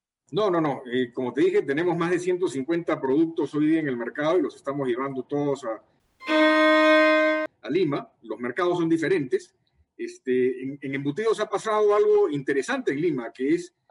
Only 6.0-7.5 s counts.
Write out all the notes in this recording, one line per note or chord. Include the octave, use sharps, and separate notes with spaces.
D#4 C6